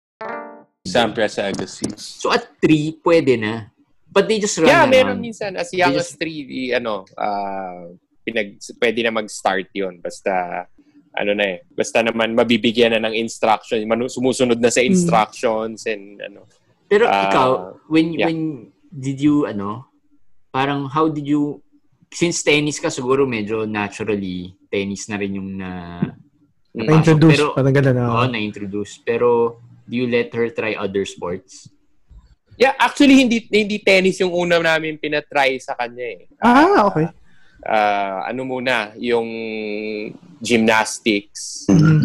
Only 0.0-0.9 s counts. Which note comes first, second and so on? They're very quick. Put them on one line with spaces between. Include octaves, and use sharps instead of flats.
A3 G3 A#3 D4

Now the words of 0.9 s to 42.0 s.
Sampras Agassi. So at 3, pwede na. But they just run Yeah, around. meron minsan as young They as three, di, ano, ah, pinag, pwede na mag-start yon Basta, ano na eh, basta naman mabibigyan na ng instruction, manu- sumusunod na sa Hmm. instructions and ano. Pero Ah, ikaw, when yeah. when did you ano, parang how did you since tennis ka siguro medyo naturally tennis na rin yung na. Na-introduce, Pero- parang gano'n. Oo, oo. na-introduce. Pero do you let her try other sports? Yeah, actually hindi hindi tennis yung una namin pinatry sa kanya eh. Ah, okay. Ah, ano muna, yung gymnastics, Mm.